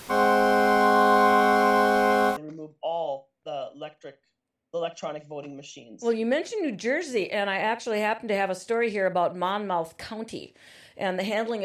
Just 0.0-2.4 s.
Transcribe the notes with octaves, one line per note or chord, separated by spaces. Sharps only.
G#3 C4 C5 F#5 C6 C#6